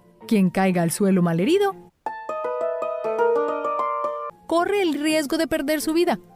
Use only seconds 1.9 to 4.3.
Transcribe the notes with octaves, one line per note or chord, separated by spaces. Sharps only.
A5
D#5
B4
E5
D#5
A3
A#4
D4
D#5
D5
C6
D5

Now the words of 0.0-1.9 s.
Quien caiga al suelo malherido